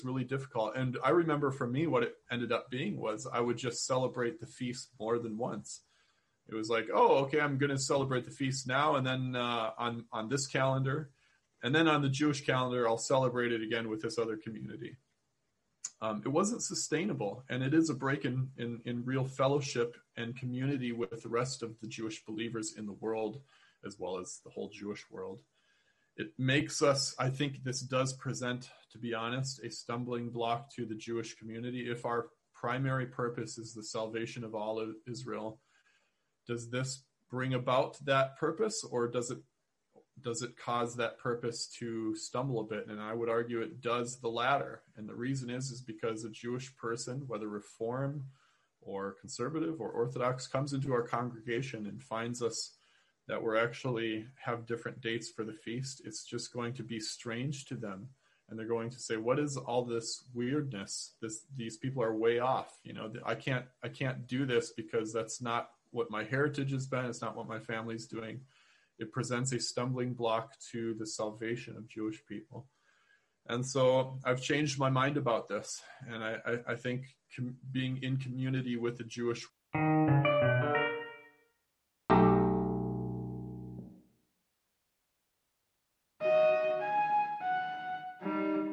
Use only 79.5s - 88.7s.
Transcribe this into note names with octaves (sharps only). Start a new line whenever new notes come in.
D#3
C#3
D5
B2
D3
A#4
B1 A3 G4 A#5
F#4 D#5
G#5
F#5
G3 D#4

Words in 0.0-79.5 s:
really difficult. And I remember for me, what it ended up being was I would just celebrate the feast more than once. It was like, oh, okay, I'm going to celebrate the feast now, and then uh, on on this calendar, and then on the Jewish calendar, I'll celebrate it again with this other community. Um, it wasn't sustainable, and it is a break in, in in real fellowship and community with the rest of the Jewish believers in the world, as well as the whole Jewish world. It makes us, I think, this does present, to be honest, a stumbling block to the Jewish community. If our primary purpose is the salvation of all of Israel does this bring about that purpose or does it does it cause that purpose to stumble a bit and i would argue it does the latter and the reason is is because a jewish person whether reform or conservative or orthodox comes into our congregation and finds us that we're actually have different dates for the feast it's just going to be strange to them and they're going to say what is all this weirdness this these people are way off you know i can't i can't do this because that's not what my heritage has been. It's not what my family's doing. It presents a stumbling block to the salvation of Jewish people. And so I've changed my mind about this. And I, I, I think com- being in community with the Jewish